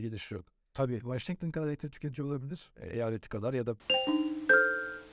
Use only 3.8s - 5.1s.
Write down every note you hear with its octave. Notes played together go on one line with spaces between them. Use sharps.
C5 G5 F7
D4 D#4
A4 C5 F6 G6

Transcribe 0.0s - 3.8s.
gidiş yok. Tabii. Washington kadar elektrik tüketiyor olabilir. e, Eyaleti kadar ya da